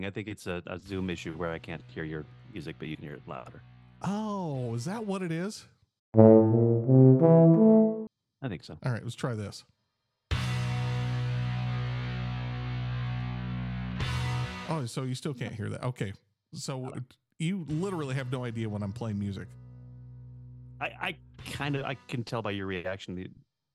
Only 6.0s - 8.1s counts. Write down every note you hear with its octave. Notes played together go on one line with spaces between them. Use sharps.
A2
A#2
C3
E3
A3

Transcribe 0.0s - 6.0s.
I think it's a, a Zoom issue where I can't hear your music, but you can hear it louder. Oh, is that what it is?